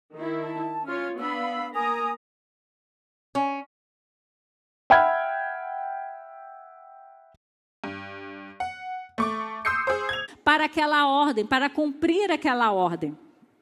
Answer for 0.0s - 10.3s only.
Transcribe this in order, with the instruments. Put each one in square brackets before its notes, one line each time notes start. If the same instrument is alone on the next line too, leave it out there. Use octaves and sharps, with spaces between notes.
[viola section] D#3 E4
[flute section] A5
[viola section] C#4 F4 C#5 [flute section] F6
[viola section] B3 D4 B5 [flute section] F5 E6
[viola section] A#3 A#4 A#5 [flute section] G#5 D#6
[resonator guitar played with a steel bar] C#4
[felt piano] E5 F#5 G5 B5 F6 G#6
[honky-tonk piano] G2
F#5
A3 C#6 D6
C6 D#6 E6 G6 C7 C#7
G#4 C5
G#6 F7